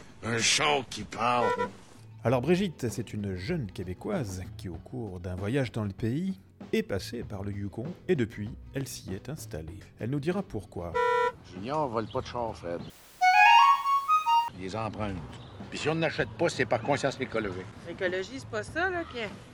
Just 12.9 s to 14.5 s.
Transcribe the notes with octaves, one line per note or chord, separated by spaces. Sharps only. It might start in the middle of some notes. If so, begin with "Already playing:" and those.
F#5
G#5
A#5
C#6
C#6
D#6
A#5